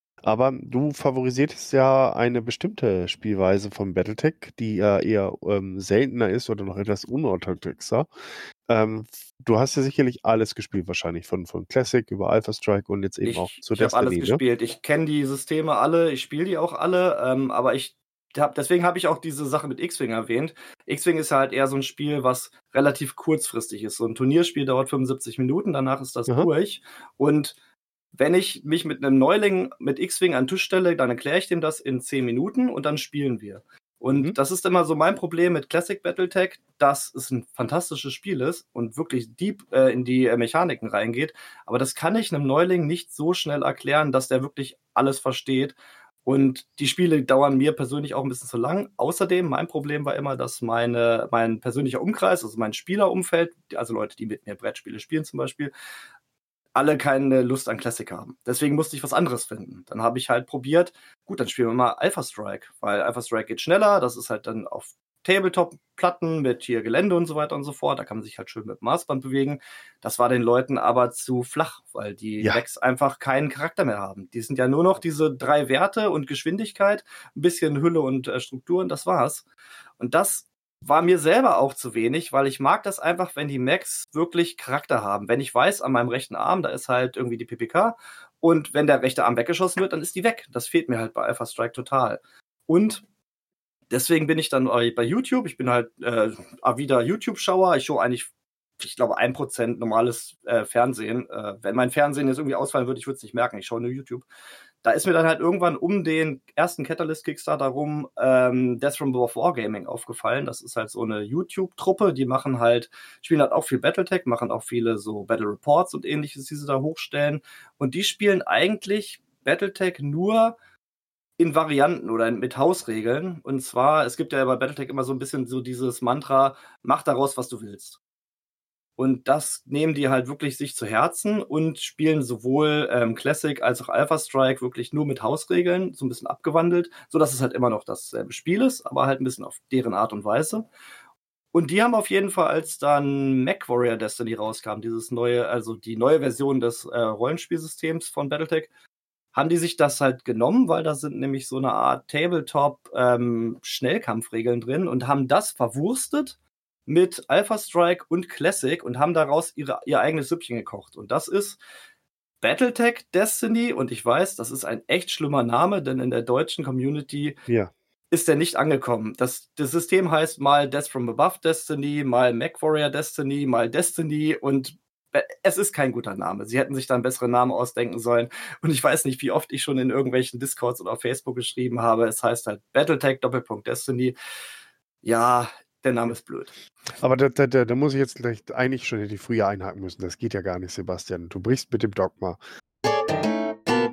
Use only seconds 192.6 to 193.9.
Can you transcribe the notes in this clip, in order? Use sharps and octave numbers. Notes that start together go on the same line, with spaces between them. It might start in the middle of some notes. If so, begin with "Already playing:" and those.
G#4 A4 C#5 D5
F#2 D3 D#3 D4
A3 C#4 D#4
A#2 C#3 A#3 B3 F#4 A5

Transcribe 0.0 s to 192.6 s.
Aber du favorisiertest ja eine bestimmte Spielweise von Battletech, die ja eher ähm, seltener ist oder noch etwas unorthodoxer. Ähm, du hast ja sicherlich alles gespielt, wahrscheinlich von, von Classic über Alpha Strike und jetzt eben Ich, auch zu ich habe alles Destiny. Ne? gespielt. Ich kenne die Systeme alle, ich spiele die auch alle, ähm, aber ich hab, deswegen habe ich auch diese Sache mit X-Wing erwähnt. X-Wing ist halt eher so ein Spiel, was relativ kurzfristig ist. So ein Turnierspiel dauert 75 Minuten, danach ist das Aha. durch. Und wenn ich mich mit einem Neuling mit X-Wing an den Tisch stelle, dann erkläre ich dem das in 10 Minuten und dann spielen wir. Und Mhm. das ist immer so mein Problem mit Classic Battletech, dass es ein fantastisches Spiel ist und wirklich deep äh, in die äh, Mechaniken reingeht. Aber das kann ich einem Neuling nicht so schnell erklären, dass der wirklich alles versteht. Und die Spiele dauern mir persönlich auch ein bisschen zu lang. Außerdem, mein Problem war immer, dass meine, mein persönlicher Umkreis, also mein Spielerumfeld, also Leute, die mit mir Brettspiele spielen zum Beispiel, alle keine Lust an Classic haben. Deswegen musste ich was anderes finden. Dann habe ich halt probiert, gut, dann spielen wir mal Alpha Strike, weil Alpha Strike geht schneller, das ist halt dann auf Tabletop-Platten mit hier Gelände und so weiter und so fort. Da kann man sich halt schön mit dem Maßband bewegen. Das war den Leuten aber zu flach, weil die Ja. Decks einfach keinen Charakter mehr haben. Die sind ja nur noch diese drei Werte und Geschwindigkeit, ein bisschen Hülle und äh, Struktur und das war's. Und das war mir selber auch zu wenig, weil ich mag das einfach, wenn die Macs wirklich Charakter haben. Wenn ich weiß, an meinem rechten Arm, da ist halt irgendwie die PPK und wenn der rechte Arm weggeschossen wird, dann ist die weg. Das fehlt mir halt bei Alpha Strike total. Und deswegen bin ich dann bei YouTube. Ich bin halt äh, wieder YouTube-Schauer. Ich schaue eigentlich, ich glaube, ein Prozent normales äh, Fernsehen. Äh, wenn mein Fernsehen jetzt irgendwie ausfallen würde, ich würde es nicht merken. Ich schaue nur YouTube. Da ist mir dann halt irgendwann um den ersten Catalyst Kickstarter rum ähm, Death from Above Wargaming aufgefallen. Das ist halt so eine YouTube-Truppe, die machen halt, spielen halt auch viel Battletech, machen auch viele so Battle Reports und ähnliches, die sie da hochstellen. Und die spielen eigentlich Battletech nur in Varianten oder mit Hausregeln. Und zwar, es gibt ja bei Battletech immer so ein bisschen so dieses Mantra, mach daraus, was du willst. Und das nehmen die halt wirklich sich zu Herzen und spielen sowohl ähm, Classic als auch Alpha Strike wirklich nur mit Hausregeln, so ein bisschen abgewandelt, so dass es halt immer noch dasselbe Spiel ist, aber halt ein bisschen auf deren Art und Weise. Und die haben auf jeden Fall, als dann Mac Warrior Destiny rauskam, dieses neue, also die neue Version des äh, Rollenspielsystems von Battletech, haben die sich das halt genommen, weil da sind nämlich so eine Art Tabletop ähm, Schnellkampfregeln drin und haben das verwurstet mit Alpha Strike und Classic und haben daraus ihre, ihr eigenes Süppchen gekocht. Und das ist Battletech Destiny. Und ich weiß, das ist ein echt schlimmer Name, denn in der deutschen Community Ja. ist der nicht angekommen. Das, das System heißt mal Death from Above Destiny, mal MacWarrior Destiny, mal Destiny und es ist kein guter Name. Sie hätten sich da einen besseren Namen ausdenken sollen. Und ich weiß nicht, wie oft ich schon in irgendwelchen Discords oder auf Facebook geschrieben habe. Es heißt halt Battletech Doppelpunkt Destiny. Ja, der Name ist blöd. Aber da, da, da, da muss ich jetzt gleich eigentlich schon hätte ich früher einhaken müssen. Das geht ja gar nicht, Sebastian. Du brichst mit dem Dogma.